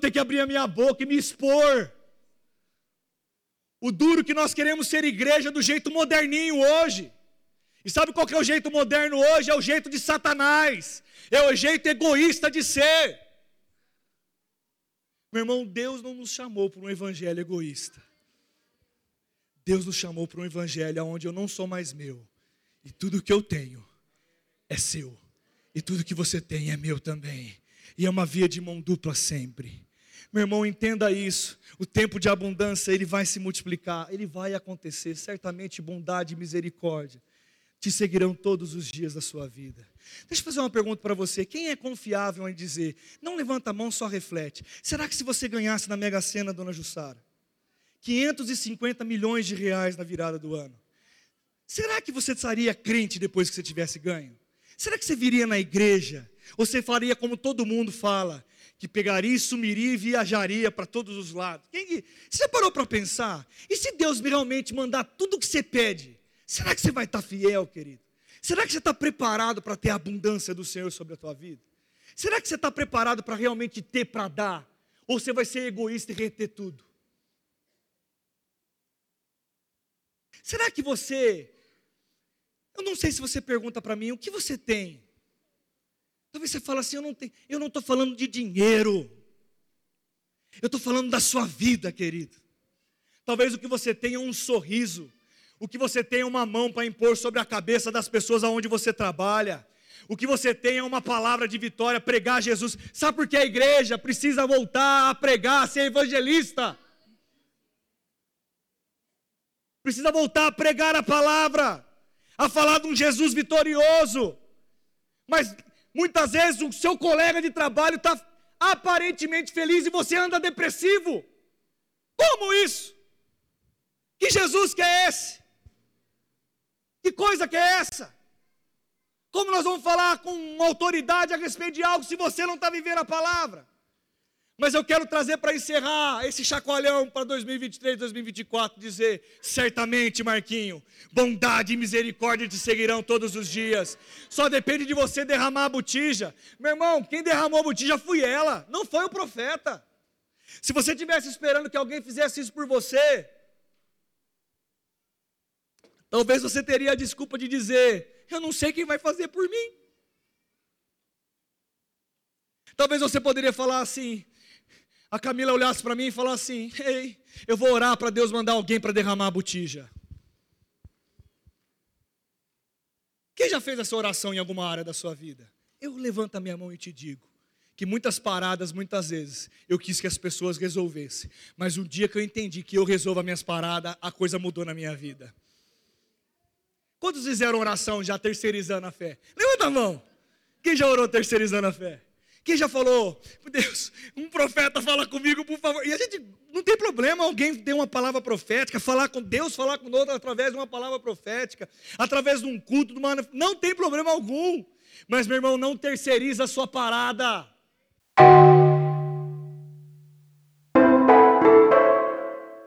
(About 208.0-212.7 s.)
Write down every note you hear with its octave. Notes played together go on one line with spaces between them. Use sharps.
D3 F#4 D#5 F#5 G5 C6
C4 E4 B4 C5
A4 B4 E5 F#5 G#5 B5
E4 A4
C5 C#5 E5